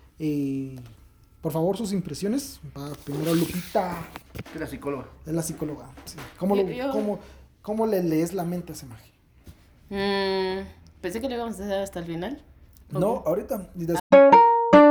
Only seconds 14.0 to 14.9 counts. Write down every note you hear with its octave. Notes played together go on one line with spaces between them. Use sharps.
C#4 C#5
A#4
D4 D5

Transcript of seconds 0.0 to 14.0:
Eh, por favor, sus impresiones. Va primero Lupita, Que la psicóloga. es la psicóloga. sí. ¿Cómo, lo- Yo- yo- cómo- cómo le lees la mente a ese magia? Mm, pensé que lo íbamos a hacer hasta el final. No, ahorita. Y después